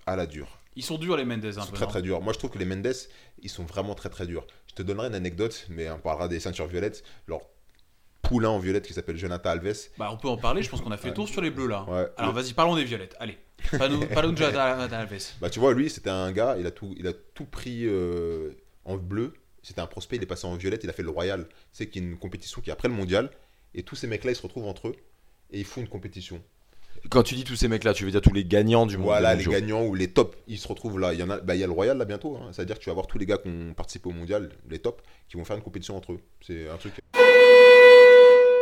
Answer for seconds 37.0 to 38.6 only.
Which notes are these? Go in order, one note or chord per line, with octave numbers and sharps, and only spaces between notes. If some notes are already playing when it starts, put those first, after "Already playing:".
B4